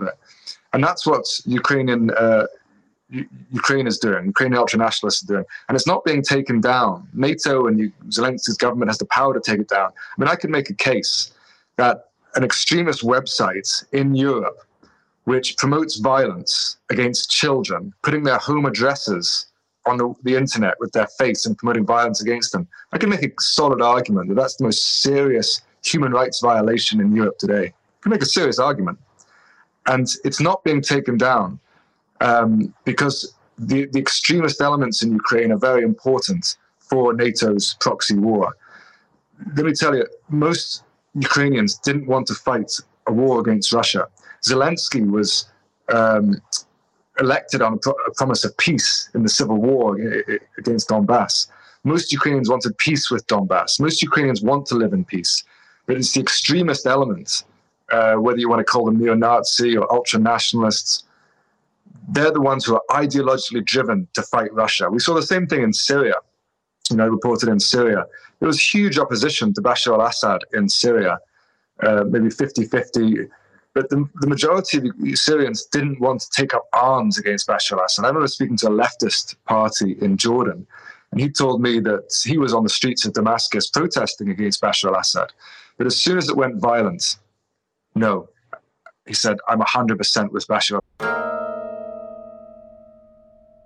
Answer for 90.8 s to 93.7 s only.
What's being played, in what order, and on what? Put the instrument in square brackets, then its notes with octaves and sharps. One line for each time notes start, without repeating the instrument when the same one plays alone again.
[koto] A2 A#3 [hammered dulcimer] D#5 E5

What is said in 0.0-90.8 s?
it. And that's what Ukrainian uh, Ukraine is doing, Ukrainian ultranationalists are doing, and it's not being taken down. NATO and Zelensky's government has the power to take it down. I mean, I could make a case that an extremist website in Europe, which promotes violence against children, putting their home addresses on the, the internet with their face and promoting violence against them, I can make a solid argument that that's the most serious human rights violation in Europe today. I can make a serious argument. And it's not being taken down um, because the, the extremist elements in Ukraine are very important for NATO's proxy war. Let me tell you, most Ukrainians didn't want to fight a war against Russia. Zelensky was um, elected on a, pro- a, promise of peace in the civil war against Donbass. Most Ukrainians wanted peace with Donbass. Most Ukrainians want to live in peace. But it's the extremist elements, uh, whether you want to call them neo Nazi or ultra nationalists, they're the ones who are ideologically driven to fight Russia. We saw the same thing in Syria. You know, reported in Syria. There was huge opposition to Bashar al Assad in Syria, uh, maybe 50 50. But the, the majority of the Syrians didn't want to take up arms against Bashar al Assad. I remember speaking to a leftist party in Jordan, and he told me that he was on the streets of Damascus protesting against Bashar al Assad. But as soon as it went violent, no, he said, I'm 100% with Bashar